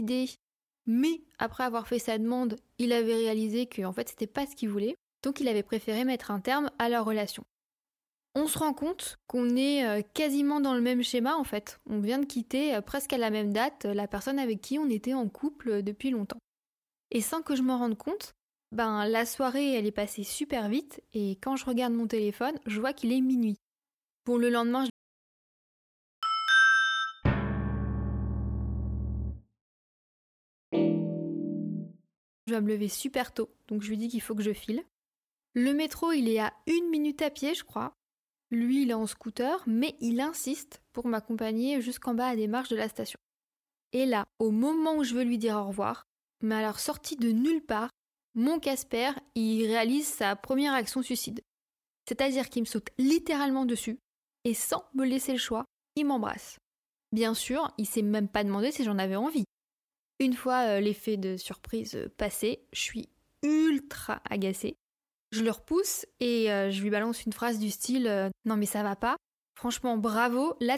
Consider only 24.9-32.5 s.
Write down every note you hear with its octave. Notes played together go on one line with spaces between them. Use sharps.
E6
G6
C#2 A2 G3 C#4
E3 F#3 G#3 A#3 D4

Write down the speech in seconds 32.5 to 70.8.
dois me lever super tôt, donc je lui dis qu'il faut que je file. Le métro, il est à une minute à pied, je crois. Lui, il est en scooter, mais il insiste pour m'accompagner jusqu'en bas à des marches de la station. Et là, au moment où je veux lui dire au revoir, mais alors sorti de nulle part, mon Casper, il réalise sa première action suicide. C'est-à-dire qu'il me saute littéralement dessus, et sans me laisser le choix, il m'embrasse. Bien sûr, il s'est même pas demandé si j'en avais envie. Une fois euh, l'effet de surprise euh, passé, je suis ultra agacée. Je le repousse et euh, je lui balance une phrase du style Non mais ça va pas. Franchement, bravo, là